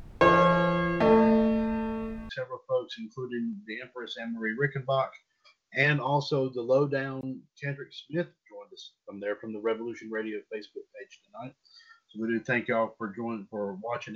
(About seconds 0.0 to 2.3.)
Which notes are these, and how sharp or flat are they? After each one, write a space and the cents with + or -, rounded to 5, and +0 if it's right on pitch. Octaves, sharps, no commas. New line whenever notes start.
F3 -35 C#5 -45
A3 +25 D#5 -40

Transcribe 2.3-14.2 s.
several folks, including the Empress Anne Marie Rickenbach, and also the lowdown Kendrick Smith joined us from there from the Revolution Radio Facebook page tonight. So we do thank y'all for joining for watching